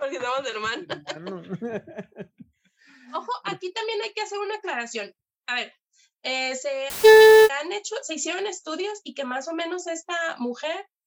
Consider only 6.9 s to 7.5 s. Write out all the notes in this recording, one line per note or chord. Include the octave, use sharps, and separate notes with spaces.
A4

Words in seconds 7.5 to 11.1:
han hecho, se hicieron estudios y que más o menos esta mujer